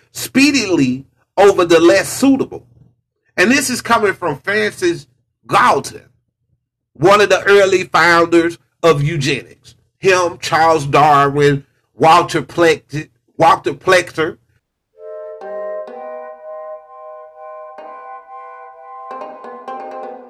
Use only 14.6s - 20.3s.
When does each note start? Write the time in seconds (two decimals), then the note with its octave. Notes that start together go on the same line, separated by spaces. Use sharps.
14.93 A4 C5 D#5
15.40 G3 A4 C5 D#5
15.87 B3 B4 D#5 G5 C6
16.36 B4 D#5 G5 C6
16.83 B4 D#5 G5 C6
17.30 B4 D#5 G5 C6
17.78 D#4 B4 E5 G5 C6
18.26 B4 E5 G5 C6
18.72 B4 E5 G5 C6
19.11 C4
19.20 D#4 B4 E5 G5 C6
19.44 B3
19.68 C4 F#4 A4 C5 D#5
19.80 D#4
19.91 C4
20.03 B3